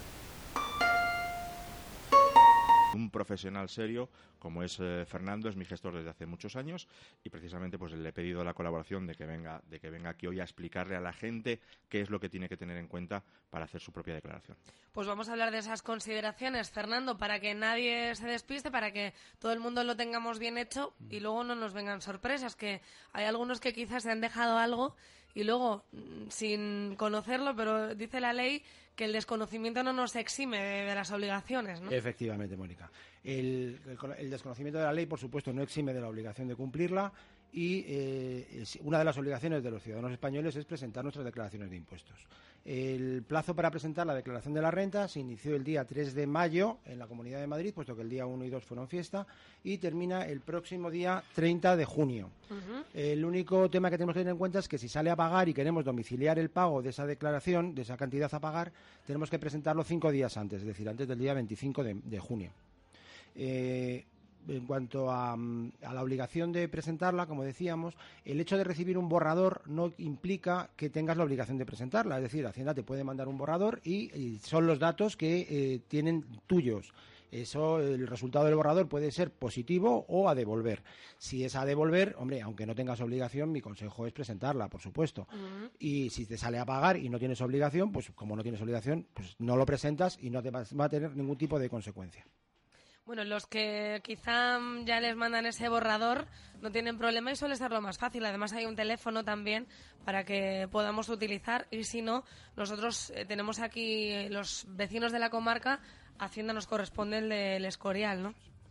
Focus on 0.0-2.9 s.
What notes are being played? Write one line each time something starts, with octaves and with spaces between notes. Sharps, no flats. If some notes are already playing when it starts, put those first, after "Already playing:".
D6
F5
C#5
A#5
A#5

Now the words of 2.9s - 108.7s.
un profesional serio como es Fernando, es mi gestor desde hace muchos años y precisamente pues le he pedido la colaboración de que venga de que venga aquí hoy a explicarle a la gente qué es lo que tiene que tener en cuenta para hacer su propia declaración. Pues vamos a hablar de esas consideraciones, Fernando, para que nadie se despiste, para que todo el mundo lo tengamos bien hecho y luego no nos vengan sorpresas, que hay algunos que quizás se han dejado algo y luego, mm, sin conocerlo, pero dice la ley que el desconocimiento no nos exime de, de las obligaciones, ¿no? Efectivamente, Mónica. El, el- el desconocimiento de la ley, por supuesto, no exime de la obligación de cumplirla y eh, una de las obligaciones de los ciudadanos españoles es presentar nuestras declaraciones de impuestos. El plazo para presentar la declaración de la renta se inició el día 3 de mayo en la Comunidad de Madrid, puesto que el día 1 y 2 fueron fiesta, y termina el próximo día 30 de junio. El único tema que tenemos que tener en cuenta es que si sale a pagar y queremos domiciliar el pago de esa declaración, de esa cantidad a pagar, tenemos que presentarlo cinco días antes, es decir, antes del día 25 de, de junio. Eh, en cuanto a, mm, a la obligación de presentarla, como decíamos, el hecho de recibir un borrador no implica que tengas la obligación de presentarla. Es decir, Hacienda te puede mandar un borrador y, y son los datos que eh, tienen tuyos. Eso, el resultado del borrador puede ser positivo o a devolver. Si es a devolver, hombre, aunque no tengas obligación, mi consejo es presentarla, por supuesto. Y si te sale a pagar y no tienes obligación, pues como no tienes obligación, pues no lo presentas y no te va a tener ningún tipo de consecuencia. Bueno, los que quizá ya les mandan ese borrador no tienen problema y suele ser lo más fácil. Además hay un teléfono también para que podamos utilizar y si no, nosotros eh, tenemos aquí los vecinos de la comarca, Hacienda nos corresponde el del Escorial, ¿no?